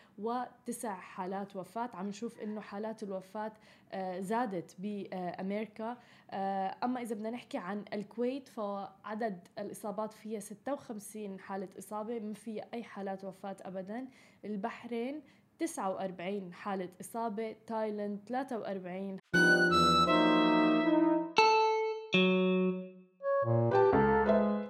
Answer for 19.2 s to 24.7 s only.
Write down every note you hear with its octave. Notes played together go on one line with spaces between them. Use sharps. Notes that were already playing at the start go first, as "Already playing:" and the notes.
F3 G3 B3 D4 D#4 F#6
E2 E6
F#3 A#3 D#4 C5 E5
D#4 E4
A4
F#3
C#5
A#2
G4 B4 G5 A5
C#2 A4
G#3 B4 C5 E5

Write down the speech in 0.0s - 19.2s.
وتسع حالات وفاة. عم نشوف إنه حالات الوفاة آه، زادت بأمريكا. آه، أما إذا بدنا نحكي عن الكويت فعدد الإصابات فيها 56 حالة إصابة ما فيها أي حالات وفاة أبدا. البحرين 49 حالة إصابة تايلاند 43